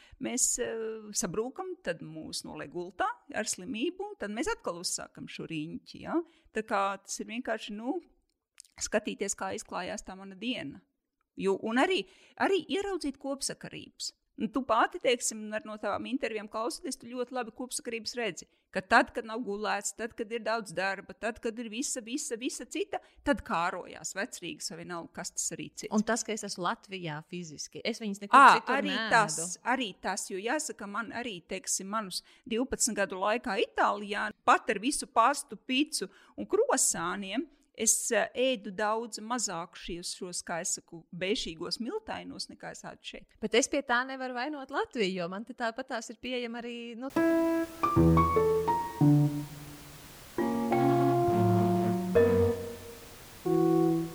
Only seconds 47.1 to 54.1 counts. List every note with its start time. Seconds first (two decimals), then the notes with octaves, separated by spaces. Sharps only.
47.16 E4
47.83 D6
47.96 E2
48.17 C#6
48.36 A4
48.68 A#5
49.01 D3
50.38 A#3 C#4 F4
50.72 C3 C#4 F4 G5
51.27 A2 F#3
52.15 F#2 A#3 B3 A#4 D#5
53.46 E3 F#4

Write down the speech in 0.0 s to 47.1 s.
mēs uh, sabrūkam, tad mūs noliek gultā ar slimību, tad mēs atkal uzsākam šo riņķi. Ja? Tā kā tas ir vienkārši nu, skatīties, kā izklājās tā mana diena. Jo, un arī, arī ieraudzīt kopsakarības. Un tu pati, teiksim, no tavām intervijām klausoties, tu ļoti labi kopsakarības redzi, ka tad, kad nav gulēts, tad, kad ir daudz darba, tad, kad ir visa, visa, visa cita, tad kārojās vecrīgas vai vienalga, kas tas arī cits. Un tas, ka es esmu Latvijā fiziski, es viņas nekur à, citur arī neēdu. tas, arī tas, jo jāsaka, man arī, teiksim, manus 12 gadu laikā Itālijā pat ar visu pastu, picu un krosāniem es ēdu daudz mazāk šos, šos kā es saku, bēšīgos miltainos, nekā es ēdu šeit. Bet es pie tā nevaru vainot Latviju, jo man tāpat tās ir pieejami arī nu,